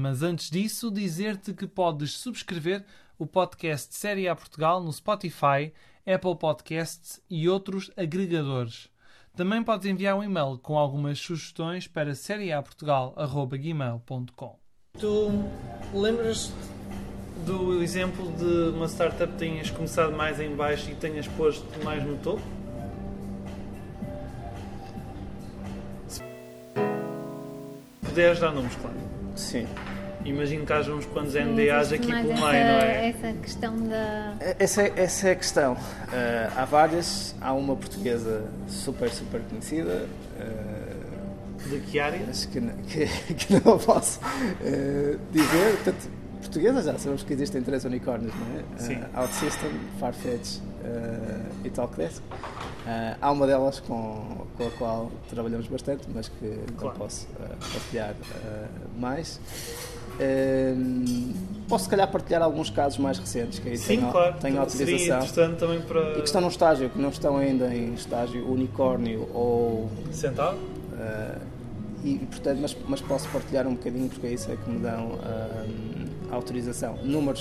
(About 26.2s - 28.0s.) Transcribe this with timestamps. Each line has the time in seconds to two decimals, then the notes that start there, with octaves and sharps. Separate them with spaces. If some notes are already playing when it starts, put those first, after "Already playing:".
Already playing: B2 A3 E5
26.76 C#3 E3 G#3 B3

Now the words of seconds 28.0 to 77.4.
puderes dar nomes, claro. Sim. imagino que haja uns quantos NDAs aqui pelo essa, meio, não é? Essa questão da. Essa é, essa é a questão. Uh, há várias, há uma portuguesa super, super conhecida. Uh, De que área? acho que, não- que, que não posso uh, dizer. Portanto, portuguesa já sabemos que existem três unicórnios, não é? Sim. Uh, OutSystem, Farfetch uh, e Talkdesk. Uh, há uma delas com, com a qual trabalhamos bastante, mas que Claro. não posso uh, partilhar uh, mais. Posso, se calhar, partilhar alguns casos mais recentes, que aí Sim, tenho, claro. tenho autorização. interessante também para. E que estão num estágio, que não estão ainda em estágio unicórnio ou. Sentado? uh, e, portanto, mas, mas posso partilhar um bocadinho, porque é isso é que me dão autorização. Números,